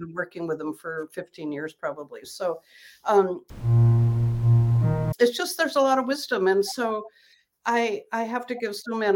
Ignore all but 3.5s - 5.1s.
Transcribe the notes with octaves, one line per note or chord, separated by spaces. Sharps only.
A#2
A#2
D#3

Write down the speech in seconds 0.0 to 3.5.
been working with him for 15 years probably. So um,